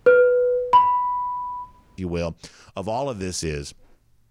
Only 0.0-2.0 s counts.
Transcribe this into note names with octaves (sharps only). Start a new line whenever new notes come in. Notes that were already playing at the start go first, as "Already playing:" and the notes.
B4
B5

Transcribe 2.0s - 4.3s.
you will, of all of this is